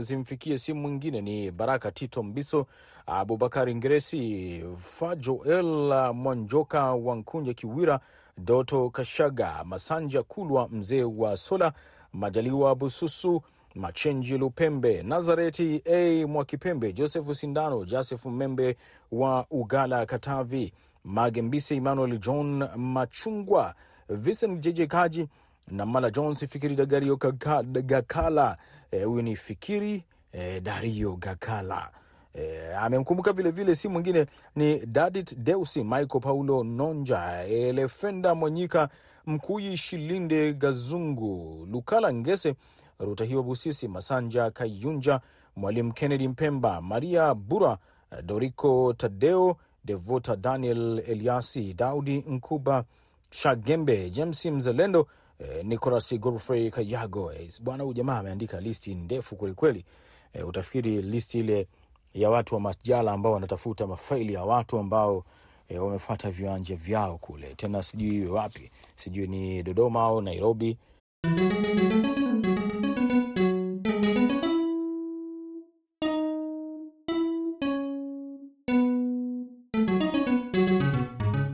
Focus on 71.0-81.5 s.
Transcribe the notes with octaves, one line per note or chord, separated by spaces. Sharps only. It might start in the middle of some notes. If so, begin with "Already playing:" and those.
E3
F#3
G#3
G#3
F#3
A3
C#4
C#4
B3
A3
F#3
G#3
G#3
C#4
B3
B3
F#3
A3
G#3
G#3
B3
C#4
E4
D#4
E4
C#4
B3
A3
F#3
D#4
C#4
B3
F#3
F#3
C#3
B2
G#2
C#3